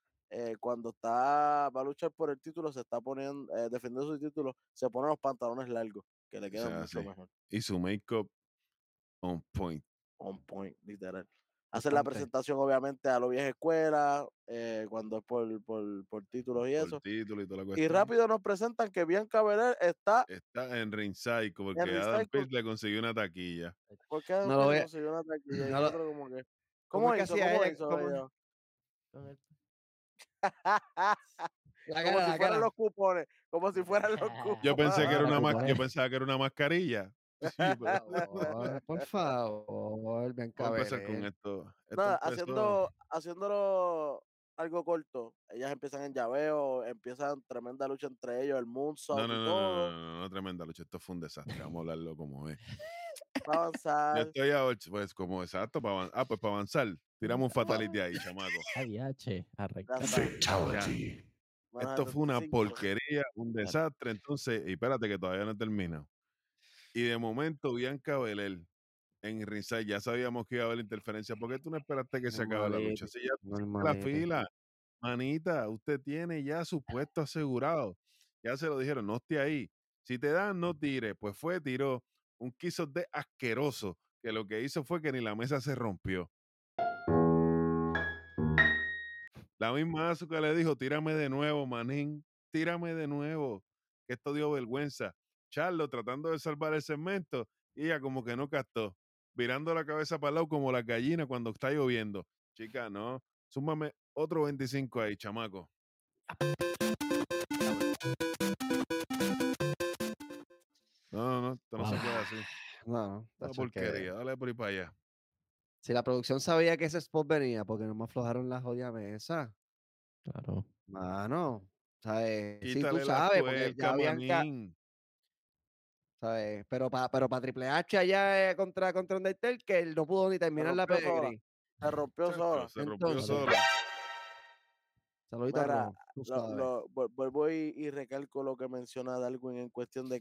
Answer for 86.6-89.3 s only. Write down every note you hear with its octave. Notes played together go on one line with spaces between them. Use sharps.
F5
E2
G#6
D#2
A#6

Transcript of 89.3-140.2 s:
La misma Asuka le dijo, tírame de nuevo, manín, tírame de nuevo, que esto dio vergüenza. Charlo tratando de salvar el segmento, y ella como que no captó, virando la cabeza para el lado como la gallina cuando está lloviendo. Chica, no, súmame otro 25 ahí, chamaco. No, no, no, esto no se puede así. No, no. Una porquería, dale por ahí para allá. Si la producción sabía que ese spot venía, porque no me aflojaron la jodida mesa. Claro. Mano, ¿sabes? Sí, tú sabes, porque ya manín. ¿Sabes? Pero para pero pa Triple H allá eh, contra, contra Undertaker, que él no pudo ni terminar la pedigree. Se rompió sola. se rompió. Saludito Mira, Lo- lo- vuelvo y, y recalco lo que menciona Darwin en cuestión de